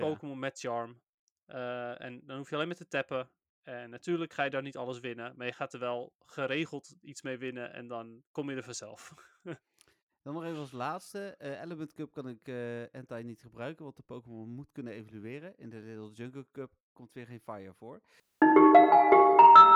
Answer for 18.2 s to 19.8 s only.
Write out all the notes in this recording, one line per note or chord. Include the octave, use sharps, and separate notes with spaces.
D#4
G4
F5
G#5
G4
A#5
E6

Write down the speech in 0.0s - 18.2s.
Pokémon met Charm. Eh, en dan hoef je alleen maar te tappen. En natuurlijk ga je daar niet alles winnen. Maar je gaat er wel geregeld iets mee winnen. En dan kom je er vanzelf. Dan nog even als laatste. eh Element Cup kan ik eh Entei niet gebruiken, want de Pokémon moet kunnen evolueren. In de Little Jungle Cup komt weer geen Fire voor.